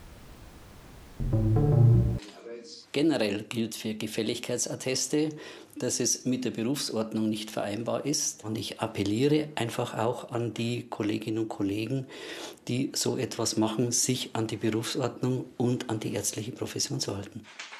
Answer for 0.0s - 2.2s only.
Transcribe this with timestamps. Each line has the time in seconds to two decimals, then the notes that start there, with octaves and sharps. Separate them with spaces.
1.20 F1
1.33 A2
1.56 D3
1.72 A#2
1.94 B1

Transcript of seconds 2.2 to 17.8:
Generell gilt für Gefälligkeitsatteste, dass es mit der Berufsordnung nicht vereinbar ist. Und ich appelliere einfach auch an die Kolleginnen und Kollegen, die so etwas machen, sich an die Berufsordnung und an die ärztliche Profession zu halten.